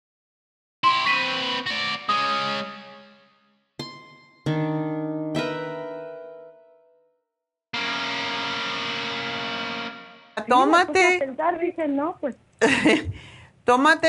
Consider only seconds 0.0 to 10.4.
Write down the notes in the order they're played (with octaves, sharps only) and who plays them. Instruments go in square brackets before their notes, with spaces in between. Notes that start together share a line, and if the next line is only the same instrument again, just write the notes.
[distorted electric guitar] E4 G4 [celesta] C6
[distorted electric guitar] C4 B4 [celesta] C#6 B6 D#7
[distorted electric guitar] F#4 D5
[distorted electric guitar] G#3 C#4 [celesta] D#6
[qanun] C6
D#3 D4
A#4 B4 E5 G5
[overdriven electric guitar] A#3 C#4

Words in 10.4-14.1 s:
Sí, me puse a tómate, pensar, dije, no, pues tómate